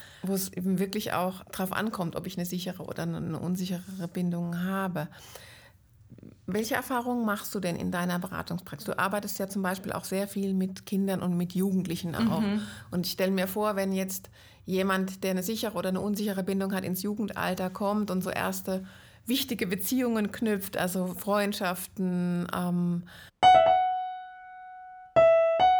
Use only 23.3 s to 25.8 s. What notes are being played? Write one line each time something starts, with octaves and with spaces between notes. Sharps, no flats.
F#5
E5
F#5
E5
F#5